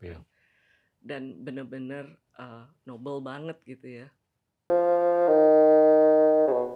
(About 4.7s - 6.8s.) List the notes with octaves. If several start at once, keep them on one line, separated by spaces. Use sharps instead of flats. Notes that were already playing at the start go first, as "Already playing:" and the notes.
Already playing: F3
D#3
C#3
B2